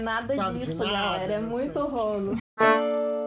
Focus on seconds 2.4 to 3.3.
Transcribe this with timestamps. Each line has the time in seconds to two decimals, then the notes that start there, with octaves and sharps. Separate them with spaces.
2.60 A3 A#3 D4 A4 D5 F5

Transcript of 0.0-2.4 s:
nada Sabe disso, nada, galera. É né? muito rolo,